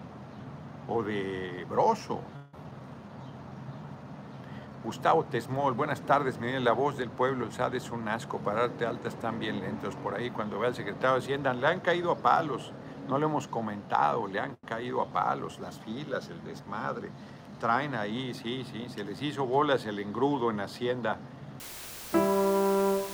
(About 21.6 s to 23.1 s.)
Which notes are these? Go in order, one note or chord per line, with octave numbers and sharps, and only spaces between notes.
G3 E4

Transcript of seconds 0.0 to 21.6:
o de Broso. Gustavo Tesmol, buenas tardes, me la voz del pueblo, el SAD es un asco, pararte altas están bien lentos por ahí, cuando ve al secretario de Hacienda, le han caído a palos, no lo hemos comentado, le han caído a palos las filas, el desmadre. Traen ahí, sí, sí, se les hizo bolas el engrudo en Hacienda.